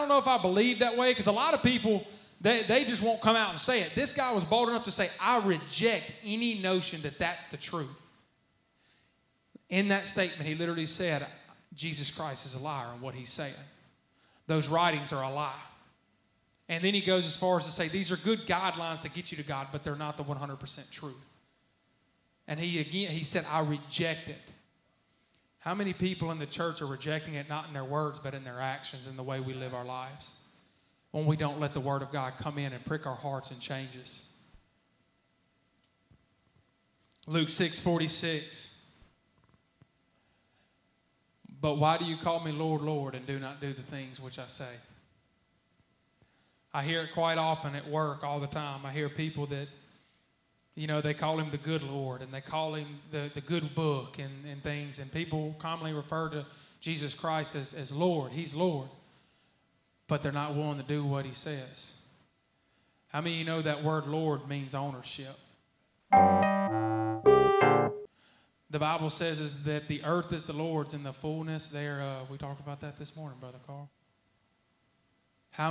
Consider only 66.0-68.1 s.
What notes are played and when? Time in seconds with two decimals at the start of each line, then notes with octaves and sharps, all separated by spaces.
66.13 F#2 G3 C4 G5
66.43 D#5
66.68 A2
67.26 C2 G4 G#4
67.61 A#2 D3 C5